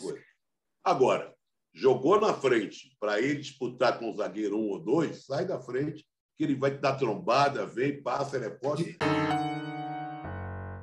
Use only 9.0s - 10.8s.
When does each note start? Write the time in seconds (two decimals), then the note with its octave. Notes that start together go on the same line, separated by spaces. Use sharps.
9.01 F#2 D3 D#3 D#4 A4 D#5
9.31 F#5
10.24 F#1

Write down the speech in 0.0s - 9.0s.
coisa. Agora, jogou na frente para ele disputar com o zagueiro um ou dois, sai da frente, que ele vai te dar trombada, vem, passa, ele é forte.